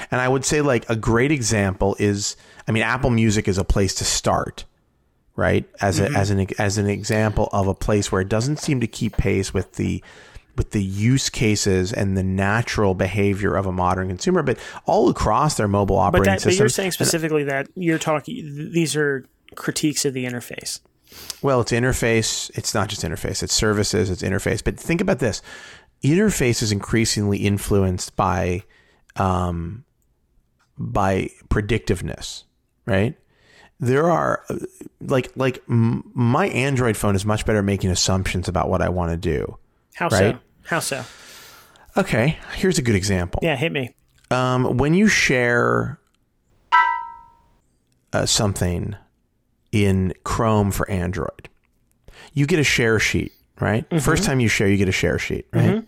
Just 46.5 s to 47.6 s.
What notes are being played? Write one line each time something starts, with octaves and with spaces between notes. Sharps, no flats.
A#5 B5 E6 G6 B6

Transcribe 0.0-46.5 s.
And I would say like a great example is I mean Apple Music is a place to start, right? As a, mm-hmm. as an as an example of a place where it doesn't seem to keep pace with the with the use cases and the natural behavior of a modern consumer, but all across their mobile But operating that, but systems. you're saying specifically that you're talking. These are critiques of the interface. Well, it's interface. It's not just interface. It's services. It's interface. But think about this: interface is increasingly influenced by, um, by predictiveness, right? There are uh, like like m- my Android phone is much better at making assumptions about what I want to do. How Right. so? How so? Okay, here's a good example. Yeah, hit me. Um, when you share